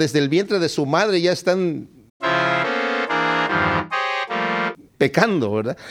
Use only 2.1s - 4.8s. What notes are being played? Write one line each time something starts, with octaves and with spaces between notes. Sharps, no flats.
C#3 F3 E4 F4 C5 E5
A#3 B3 C#4 A4 C5
E3 A#3 D4 G#4 A#4 C5
E2 G2 D#3 F3 G3 C5
G4 G#4 C5 C#5 D#5
F3 G3 A3 A#3